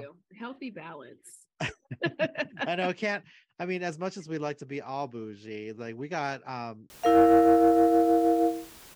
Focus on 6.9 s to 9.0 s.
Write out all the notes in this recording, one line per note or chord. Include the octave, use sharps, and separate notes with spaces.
E4 A#4 F5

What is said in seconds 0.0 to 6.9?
do. Healthy balance. I know can't I mean as much as we like to be all bougie, like we got um